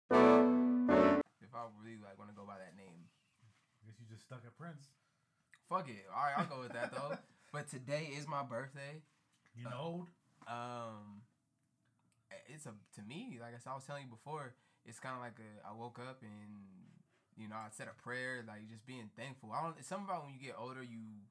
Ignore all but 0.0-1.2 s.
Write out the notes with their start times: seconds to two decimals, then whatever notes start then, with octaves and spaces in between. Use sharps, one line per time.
0.11 B2 F#3 A3 B3 E4 D5
0.89 F#2 F#3 A3 D4